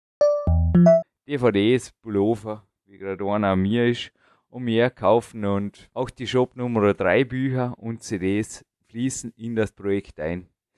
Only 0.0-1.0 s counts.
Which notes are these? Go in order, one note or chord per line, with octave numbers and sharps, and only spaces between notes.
D5
E2
F3
E5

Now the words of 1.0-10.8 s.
DVDs, Pullover, wie gerade einer an mir ist, und mehr kaufen. Und auch die Shop Nummer 3 Bücher und CDs fließen in das Projekt ein.